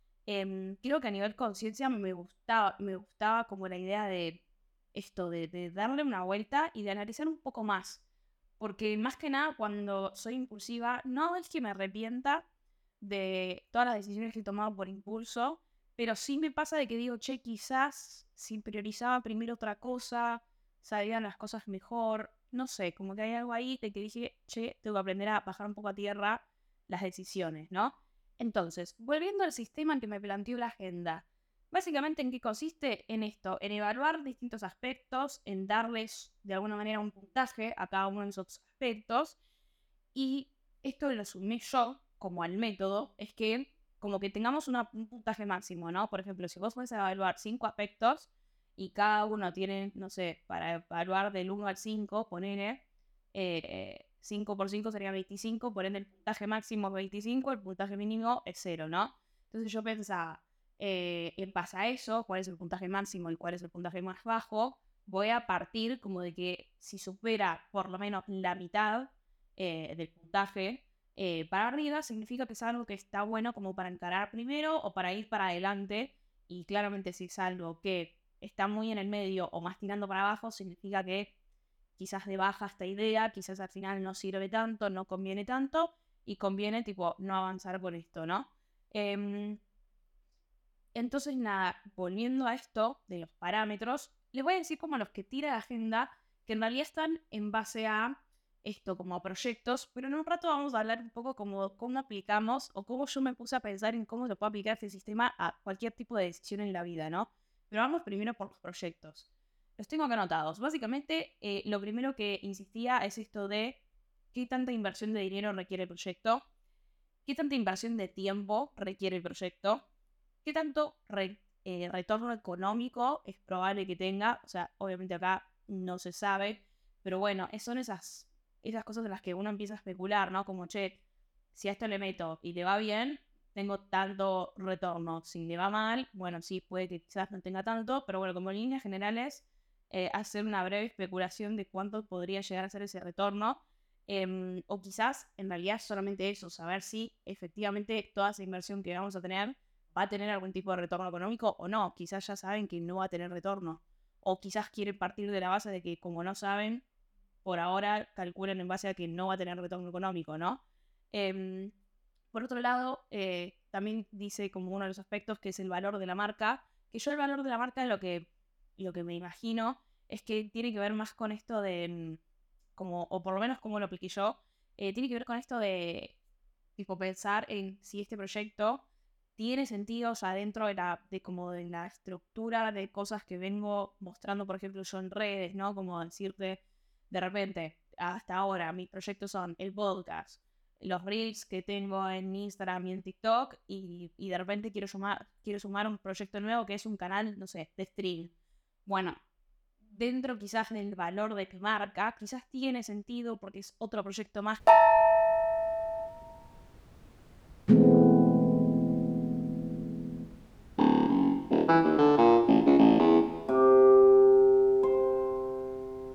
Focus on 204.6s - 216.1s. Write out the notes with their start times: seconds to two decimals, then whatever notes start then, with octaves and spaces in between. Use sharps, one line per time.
204.67 E5 A5 A#5
207.68 B2 E3 G#3 A3 B3 C4
210.78 D1
211.08 F#1
211.50 D#1
211.68 E3
211.84 D#2
211.98 D3
212.18 A#2
212.48 A1
212.66 C#2
212.79 A1
212.99 E2
213.49 C3
214.83 C5